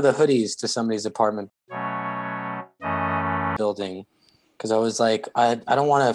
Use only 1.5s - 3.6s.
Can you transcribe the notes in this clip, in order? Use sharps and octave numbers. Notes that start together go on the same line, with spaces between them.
B2 F#3 A3 C#4 C#5
F#2 E3 A3 C#4 D#5